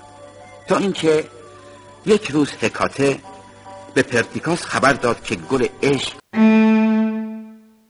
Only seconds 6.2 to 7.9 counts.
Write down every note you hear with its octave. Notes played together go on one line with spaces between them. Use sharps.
A3